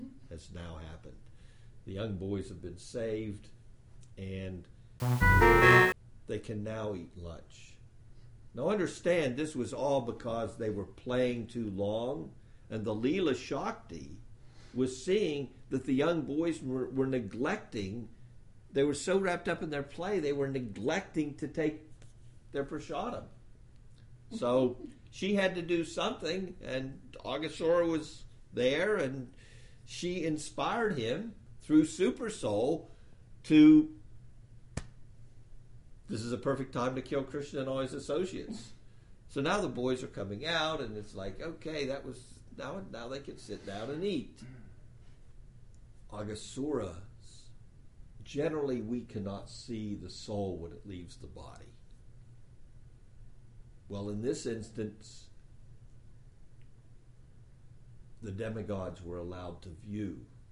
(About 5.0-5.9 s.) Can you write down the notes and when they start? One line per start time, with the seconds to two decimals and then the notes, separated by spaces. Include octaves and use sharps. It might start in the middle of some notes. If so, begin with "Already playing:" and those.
5.01 B2
5.21 E1 F#2 B4
5.41 A#3 C4 F4 A4 A#5
5.62 B2 F#3